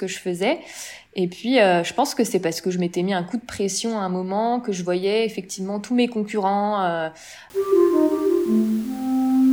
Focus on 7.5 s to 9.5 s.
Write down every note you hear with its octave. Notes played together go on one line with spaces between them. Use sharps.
G4
F4
D#4
G4
F4
A3
C4